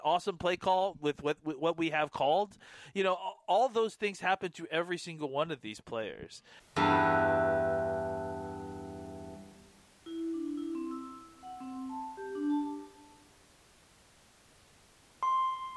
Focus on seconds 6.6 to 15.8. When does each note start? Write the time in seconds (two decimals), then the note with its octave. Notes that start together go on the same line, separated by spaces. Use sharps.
6.76 E2 G2 E3
10.06 E4
10.34 D4
10.57 E4
10.75 C4
10.91 E6
11.43 F#5
11.60 C4
11.89 A5
12.17 G4
12.35 D4
12.50 A5
15.23 C6